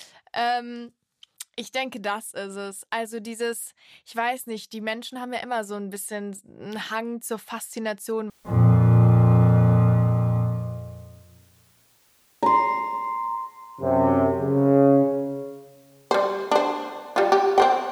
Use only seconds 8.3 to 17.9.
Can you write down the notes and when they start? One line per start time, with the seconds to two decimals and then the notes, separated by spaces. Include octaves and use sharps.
8.46 F2 A#2
12.43 A#5 C6
13.81 F#2 C3
14.40 C#3
16.11 G3 C5
16.51 D4 C5
17.16 G3 F4
17.32 G4
17.58 C4 C5 G5